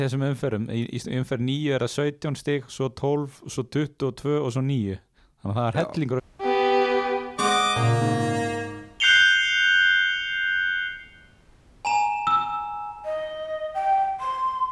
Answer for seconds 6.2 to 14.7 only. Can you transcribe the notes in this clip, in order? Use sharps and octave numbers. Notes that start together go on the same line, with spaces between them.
B3 G4
G#3 C5 D#5 F#5 D6
A#2 C#3 A#3
G#2
F#6 G6 C7 C#7 F7 G7
G#5 A#5 E7
E6
D#5
G5
C6